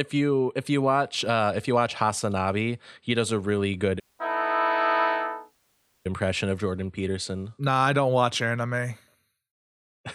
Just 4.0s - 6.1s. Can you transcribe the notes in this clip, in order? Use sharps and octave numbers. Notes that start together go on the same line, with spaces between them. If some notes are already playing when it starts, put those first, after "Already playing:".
B3 D#4 E4 A4